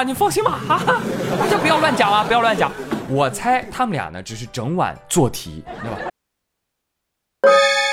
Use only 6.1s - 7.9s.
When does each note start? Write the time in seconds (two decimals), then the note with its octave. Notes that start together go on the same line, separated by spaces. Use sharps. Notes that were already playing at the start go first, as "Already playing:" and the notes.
7.44 C#5 G#5 D#6 A6 C#7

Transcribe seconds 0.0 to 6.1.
你放心吧，哈哈，大家不要乱讲啊，不要乱讲。我猜他们俩呢，只是整晚做题，对吧？